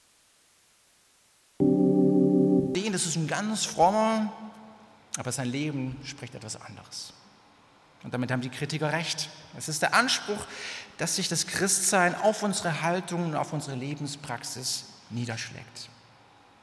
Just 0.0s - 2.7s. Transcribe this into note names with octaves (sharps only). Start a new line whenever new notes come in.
D3 F#3 C4 D4 G4